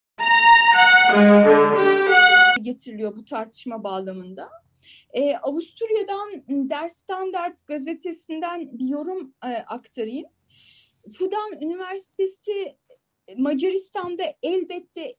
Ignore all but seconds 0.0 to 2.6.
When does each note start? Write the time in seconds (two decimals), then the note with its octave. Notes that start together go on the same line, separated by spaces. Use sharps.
0.21 A#5
0.75 F#5
1.12 G#3
1.44 D3
1.75 G4
2.09 F#5